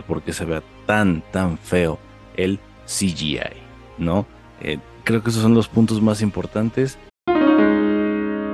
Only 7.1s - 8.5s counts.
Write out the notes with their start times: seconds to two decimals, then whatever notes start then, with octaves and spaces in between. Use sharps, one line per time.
7.28 F4
7.35 D#4
7.41 C#4
7.47 D#4
7.58 G#3